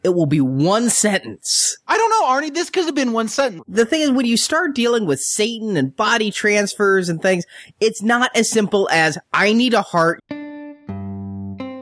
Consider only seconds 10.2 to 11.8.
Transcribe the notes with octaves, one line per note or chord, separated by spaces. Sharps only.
D4
G2
C4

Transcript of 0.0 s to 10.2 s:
it will be one sentence. I don't know, Arnie. This could have been one sentence. The thing is, when you start dealing with Satan and body transfers and things, it's not as simple as, I need a heart.